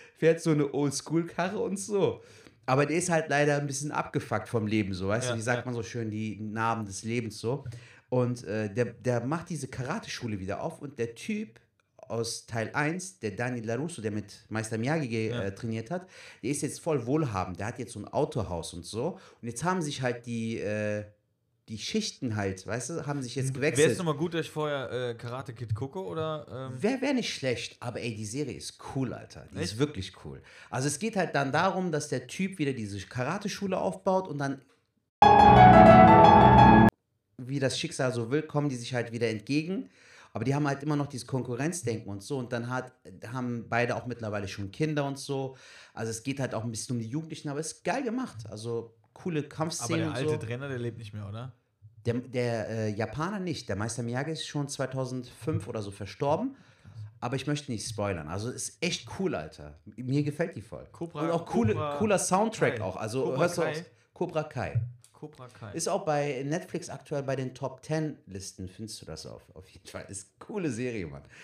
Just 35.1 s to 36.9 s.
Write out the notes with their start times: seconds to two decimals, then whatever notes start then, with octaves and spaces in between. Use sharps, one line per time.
35.22 G#3 G#5
35.39 G#5
35.44 B1
35.56 F#5
35.67 A2
35.73 E5
35.86 E5
35.90 E3 F#5
36.08 A5
36.12 G#3
36.24 G#5
36.36 B1
36.41 A5
36.58 A2 G#5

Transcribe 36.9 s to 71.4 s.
wie das Schicksal so will, kommen die sich halt wieder entgegen. Aber die haben halt immer noch dieses Konkurrenzdenken und so. Und dann hat, haben beide auch mittlerweile schon Kinder und so. Also es geht halt auch ein bisschen um die Jugendlichen, aber es ist geil gemacht. Also coole Aber Kampfszenen der und alte so. Trainer, der lebt nicht mehr, oder? Der, der äh, Japaner nicht. Der Meister Miyagi ist schon 2005 oder so verstorben. Aber ich möchte nicht spoilern. Also ist echt cool, Alter. Mir gefällt die voll. Cobra- Und auch coole, Cobra cooler Soundtrack Kai. auch. Also Cobra hörst du Kai. auch Cobra Kai. Cobra Kai. Ist auch bei Netflix aktuell bei den Top 10 Listen. Findest du das auf, auf jeden Fall. Ist eine coole Serie, Mann.